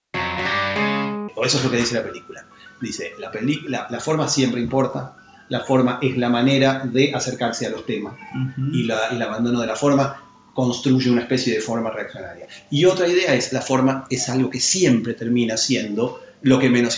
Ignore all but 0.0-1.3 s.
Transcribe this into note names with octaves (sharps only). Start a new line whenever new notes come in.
F2 F#3
F#2 F#3
G2 G3
C#3 G#3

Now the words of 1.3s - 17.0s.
O eso es lo que dice la película. Dice, la, la, la forma siempre importa, la forma es la manera de acercarse a los temas y, la- y el abandono de la forma construye una especie de forma reaccionaria. Y otra idea es, la forma es algo que siempre termina siendo lo que menos